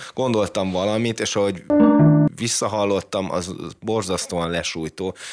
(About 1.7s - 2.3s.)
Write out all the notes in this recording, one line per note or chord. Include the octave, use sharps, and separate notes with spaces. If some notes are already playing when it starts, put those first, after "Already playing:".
Already playing: D4
A3 C#4
D#3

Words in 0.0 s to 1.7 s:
gondoltam valamit, és ahogy